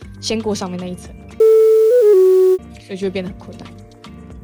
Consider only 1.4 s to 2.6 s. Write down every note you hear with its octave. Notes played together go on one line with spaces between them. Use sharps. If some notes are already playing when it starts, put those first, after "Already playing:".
Already playing: A4
B4
G#4
F#4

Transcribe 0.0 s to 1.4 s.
先过上面那一层。